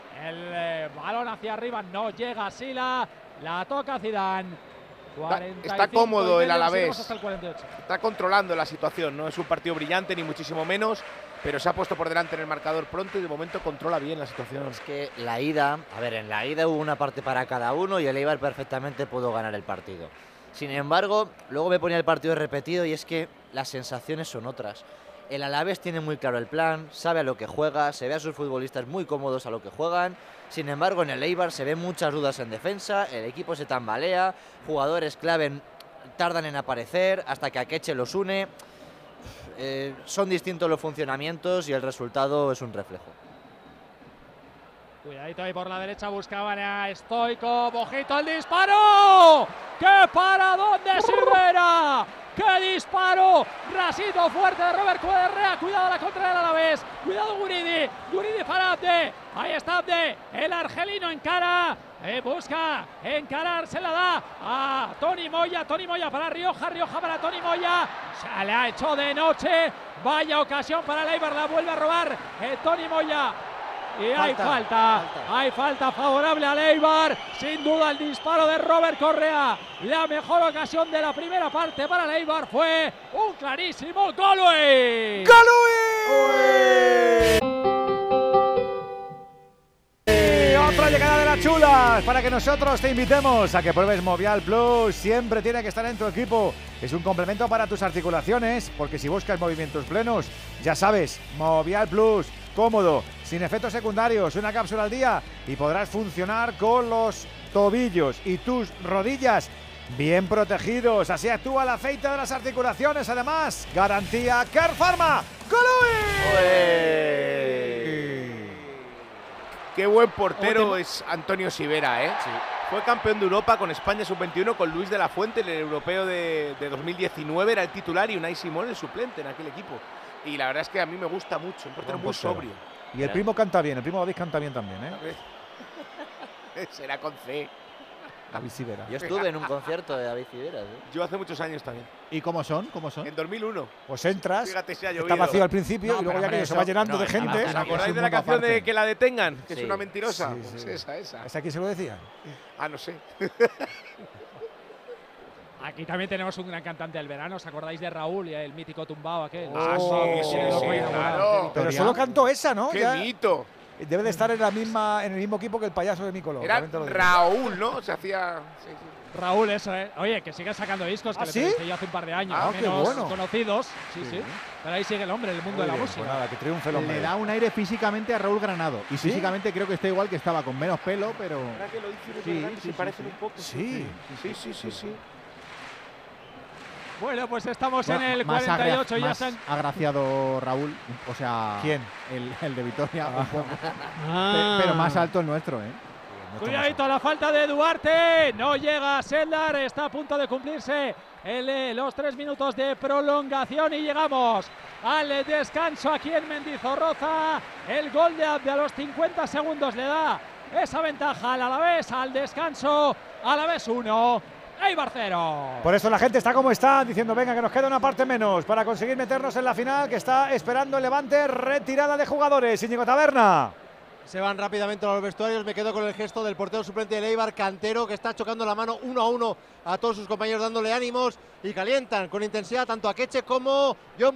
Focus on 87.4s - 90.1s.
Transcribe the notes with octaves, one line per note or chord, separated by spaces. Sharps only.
C4
G4
G4
C4
G4
B4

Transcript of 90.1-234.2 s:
Otra llegada de las chulas para que nosotros te invitemos a que pruebes Movial Plus. Siempre tiene que estar en tu equipo. Es un complemento para tus articulaciones, porque si buscas movimientos plenos, ya sabes, Movial Plus, cómodo, sin efectos secundarios, una cápsula al día y podrás funcionar con los tobillos y tus rodillas bien protegidos. Así actúa el aceite de las articulaciones. Además, garantía Care Pharma. Qué buen portero es Antonio Sivera, ¿eh? Fue campeón de Europa con España sub-21 con Luis de la Fuente en el europeo de, 2019. Era el titular y Unai Simón el suplente en aquel equipo. Y la verdad es que a mí me gusta mucho, un portero muy sobrio. Y el primo canta bien, el primo David canta bien también, ¿eh? Será con C. David Sivera. Yo estuve en un concierto de David Sivera. Yo hace muchos años también. ¿Y cómo son? ¿Cómo son? En 2001. Pues entras, está vacío al principio y luego ya que se va llenando de gente. ¿Os acordáis de la canción de Que la detengan? Que es una mentirosa. pues esa, esa. ¿Esa quién se lo decía? Ah, no sé. Aquí también tenemos un gran cantante del verano. ¿Os acordáis de Raúl y el mítico tumbao aquel? Ah, sí, sí, sí, claro. Pero solo cantó esa, ¿no? ¡Qué mito! Debe de estar en la misma en el mismo equipo que el payaso de Nicolás. Era Raúl, ¿no? Se hacía. Raúl, eso, ¿eh? Oye, que sigue sacando discos que ¿Ah, le ¿sí? yo hace un par de años. Ah, menos bueno. conocidos. Sí, sí, Sí. Pero ahí sigue el hombre, el mundo Muy de la música. pues nada, que triunfe el hombre. Le da un aire físicamente a Raúl Granado. Y ¿Sí? físicamente creo que está igual que estaba, con menos pelo, pero. ¿Verdad que lo dice? Sí, ¿verdad que sí, se sí, parecen sí. un poco. Sí. Sí, sí, sí, sí. Bueno, pues estamos Bueno, en el más 48 agra- ya más se han- agraciado Raúl. O sea. ¿Quién? El, el de Vitoria. Ah. Pe- Pero más alto el nuestro, ¿eh? Cuidadito a la falta de Duarte. No llega Seldar. Está a punto de cumplirse el, eh, los tres minutos de prolongación y llegamos al descanso aquí en Mendizorroza. El gol de Abde a los 50 segundos le da esa ventaja al Alavés al descanso. Alavés 1, Eibar 0. Por eso la gente está como está, diciendo, venga, que nos queda una parte menos para conseguir meternos en la final que está esperando el Levante, retirada de jugadores. Íñigo Taberna. Se van rápidamente a los vestuarios. Me quedo con el gesto del portero suplente de Leibar, Cantero, que está chocando la mano uno a uno a todos sus compañeros, dándole ánimos y calientan con intensidad tanto a Queche como John